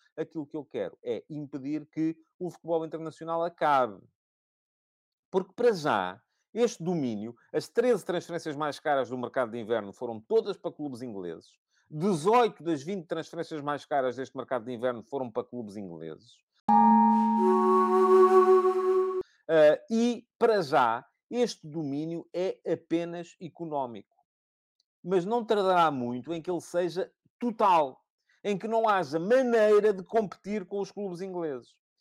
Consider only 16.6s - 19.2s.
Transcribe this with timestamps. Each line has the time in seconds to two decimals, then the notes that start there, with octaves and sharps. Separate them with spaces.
16.68 A3 G#5 A#5
17.38 F#4